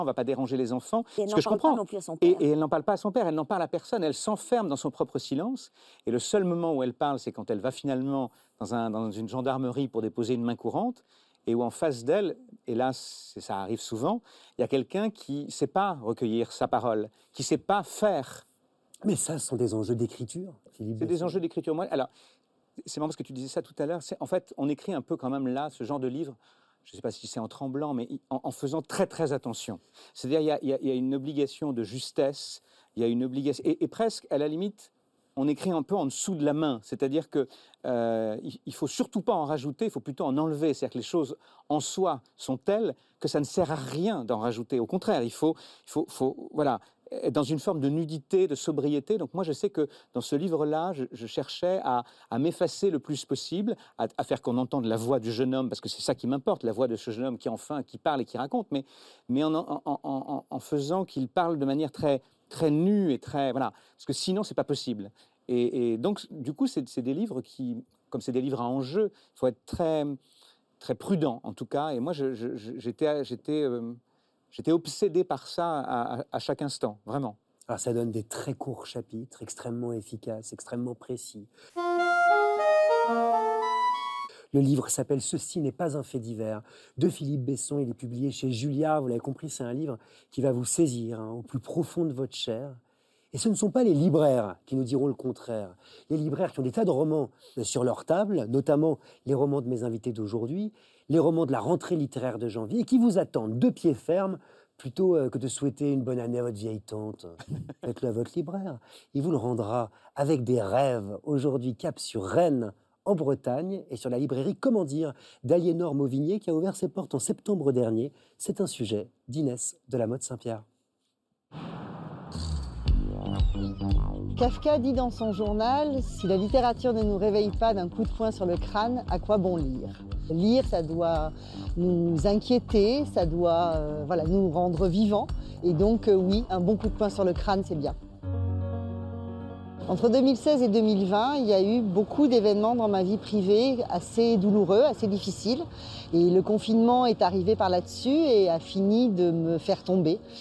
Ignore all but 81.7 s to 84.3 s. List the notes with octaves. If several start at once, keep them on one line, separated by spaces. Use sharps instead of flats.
F4
F5
G#4
D#5
A#4
A#3
A4
B5
C#6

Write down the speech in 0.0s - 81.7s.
On va pas déranger les enfants. Et elle ce n'en que je parle comprends. pas non plus à son Et, père. et elle n'en parle pas à son père, elle n'en parle à personne, elle s'enferme dans son propre silence. Et le seul moment où elle parle, c'est quand elle va finalement dans, un- dans une gendarmerie pour déposer une main courante, et où en face d'elle, hélas, ça arrive souvent, il y a quelqu'un qui ne sait pas recueillir sa parole, qui ne sait pas faire. Mais ça, ce sont des enjeux d'écriture, Philippe. C'est des enjeux d'écriture. Moi, alors, c'est marrant parce que tu disais ça tout à l'heure. En fait, on écrit un peu quand même là ce genre de livre. Je ne sais pas si c'est en tremblant, mais en, en faisant très très attention. C'est-à-dire, il y a- y, y une obligation de justesse. Il y a une obligation et, et presque à la limite, on écrit un peu en dessous de la main. C'est-à-dire que euh, il, il faut surtout pas en rajouter. Il faut plutôt en enlever. C'est-à-dire que les choses en soi sont telles que ça ne sert à rien d'en rajouter. Au contraire, il faut, il faut, faut voilà dans une forme de nudité, de sobriété. Donc moi, je sais que dans ce livre-là, je, cherchais à, m'effacer le plus possible, à, faire qu'on entende la voix du jeune homme, parce que c'est ça qui m'importe, la voix de ce jeune homme qui enfin, qui parle et qui raconte, mais, en, faisant qu'il parle de manière très, très nue et très voilà, parce que sinon c'est pas possible. Et, donc du coup, c'est des livres qui, comme c'est des livres à enjeu, il faut être très très prudent en tout cas. Et moi, j'étais j'étais euh, j'étais obsédé par ça à, chaque instant, vraiment. Alors ça donne des très courts chapitres, extrêmement efficaces, extrêmement précis.